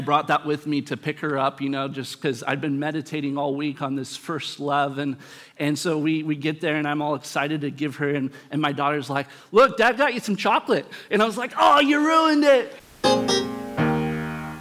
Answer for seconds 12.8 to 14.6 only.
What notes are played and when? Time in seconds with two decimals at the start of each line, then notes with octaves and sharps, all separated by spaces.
13.04 A#2 G#3 C4 G#4 C5
13.28 G4 A#4
13.77 D#2 D#3 A#3 D#4